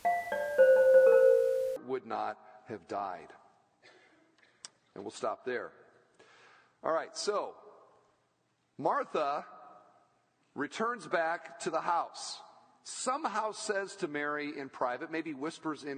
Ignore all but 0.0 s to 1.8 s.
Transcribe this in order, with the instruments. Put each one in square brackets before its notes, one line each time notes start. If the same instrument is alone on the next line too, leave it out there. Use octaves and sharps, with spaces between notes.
[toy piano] F5
D5
C5
C5
C5
A#4
C5